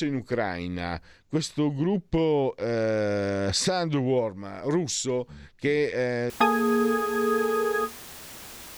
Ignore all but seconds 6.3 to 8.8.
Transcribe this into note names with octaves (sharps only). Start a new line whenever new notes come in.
A#3 G#4 A4 D#6 G#6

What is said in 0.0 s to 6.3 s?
in Ucraina, questo gruppo eh, Sandworm russo che...